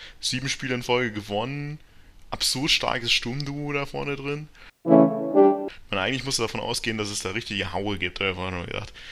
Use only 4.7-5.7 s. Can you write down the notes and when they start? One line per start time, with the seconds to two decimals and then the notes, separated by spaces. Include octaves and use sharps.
4.87 C#3 E3 A3 C#4 E4
5.34 G3 D4 G4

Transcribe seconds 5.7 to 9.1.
Man eigentlich musste davon ausgehen, dass es da richtige Haue gibt, habe ich nur gedacht.